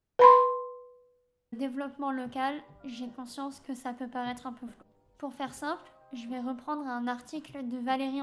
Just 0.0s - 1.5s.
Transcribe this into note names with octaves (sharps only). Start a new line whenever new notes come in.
B4 B5 C6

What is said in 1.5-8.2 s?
développement local, j'ai conscience que ça peut paraître un peu flou. Pour faire simple, je vais reprendre un article de Valérie